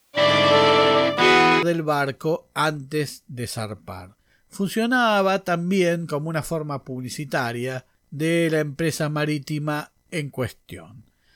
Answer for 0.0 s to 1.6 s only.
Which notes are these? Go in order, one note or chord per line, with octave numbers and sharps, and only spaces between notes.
G#2 D3 C4 E4 D5
A4
E3 B3 F#4 G#4 B4